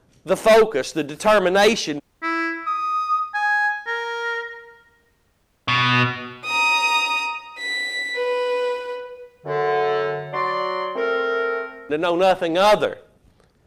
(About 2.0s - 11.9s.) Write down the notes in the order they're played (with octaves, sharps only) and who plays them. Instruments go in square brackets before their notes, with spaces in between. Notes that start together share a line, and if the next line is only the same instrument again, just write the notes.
[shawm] E4
D#6
G#5
A#4
[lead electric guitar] B2
[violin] A#5 D#6
B6
B4
[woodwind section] F#2 D3
F#3 D5 C6
A3 C4 A#4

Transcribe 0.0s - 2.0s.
the focus, the determination